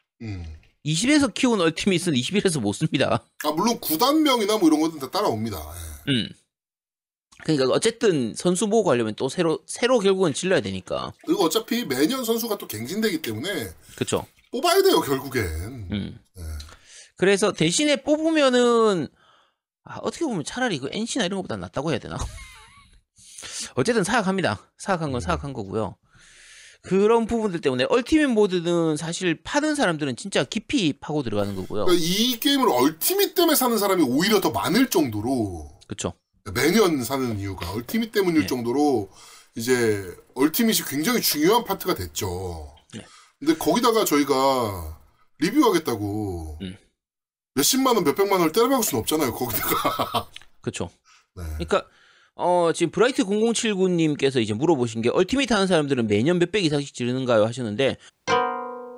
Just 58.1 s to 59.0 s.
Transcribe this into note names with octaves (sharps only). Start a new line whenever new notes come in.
B3 A#4 C5